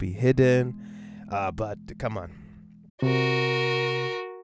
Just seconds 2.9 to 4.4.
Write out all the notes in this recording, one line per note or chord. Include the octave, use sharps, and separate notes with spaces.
C3 F#4 A#4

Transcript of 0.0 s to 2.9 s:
be hidden. Uh, but come on.